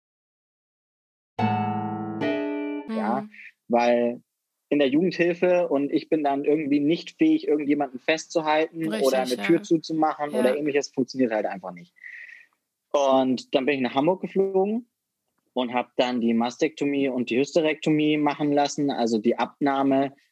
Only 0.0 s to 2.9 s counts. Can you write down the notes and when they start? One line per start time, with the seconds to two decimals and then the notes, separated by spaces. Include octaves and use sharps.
1.38 E2 A2 G#3 F#5 A5
2.21 D4 G#4 D#5 E5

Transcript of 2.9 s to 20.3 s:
mhm. ja, weil in der Jugendhilfe und ich bin dann irgendwie nicht fähig, irgendjemanden festzuhalten Richtig, oder eine ja. Tür zuzumachen ja. oder ähnliches, funktioniert halt einfach nicht. Und dann bin ich nach Hamburg geflogen und habe dann die Mastektomie und die Hysterektomie machen lassen, also die Abnahme